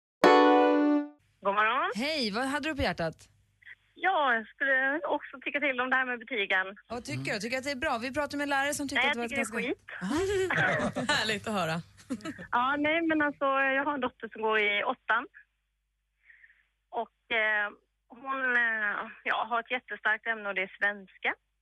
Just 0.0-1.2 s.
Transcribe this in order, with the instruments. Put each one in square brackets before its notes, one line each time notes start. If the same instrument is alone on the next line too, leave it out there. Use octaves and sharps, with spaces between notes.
[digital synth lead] D4 [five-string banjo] F#4 [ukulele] G#4 A4 F#5 [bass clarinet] B4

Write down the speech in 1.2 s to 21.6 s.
God morgon. Hej, vad hade du på hjärtat? Ja, jag skulle också tycka till om det här med betygen. Vad tycker du? Tycker att det är bra? Vi pratar med lärare som tycker Nej, att det var jag ett tycker det ganska... är skit. Härligt att höra. Ja, nej men alltså jag har en dotter som går i åttan. Och eh, hon eh, ja, har ett jättestarkt ämne och det är svenska.